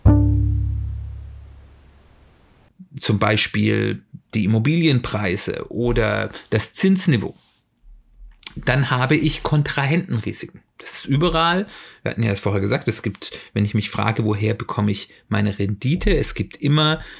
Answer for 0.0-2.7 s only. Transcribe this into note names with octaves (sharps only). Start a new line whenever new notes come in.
C#2 G#2 C#4 D4